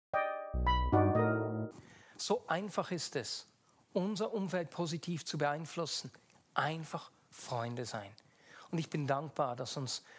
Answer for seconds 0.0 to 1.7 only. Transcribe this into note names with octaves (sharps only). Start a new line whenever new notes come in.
D5 D#5 G5
B1
B5
G2 D#4 F#4 D5
A2 A#4 D#5